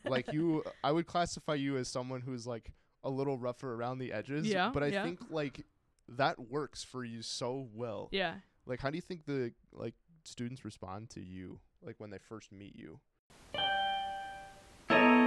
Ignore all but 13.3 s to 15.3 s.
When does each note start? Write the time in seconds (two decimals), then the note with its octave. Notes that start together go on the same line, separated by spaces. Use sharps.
13.54 D5 G5
14.90 B3 E4 A4 C#5 D#5 A#5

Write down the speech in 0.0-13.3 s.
like you i would classify you as someone who's like a little rougher around the edges Yeah, but i yeah. think like that works for you so well yeah. Like how do you think the like students respond to you like when they first meet you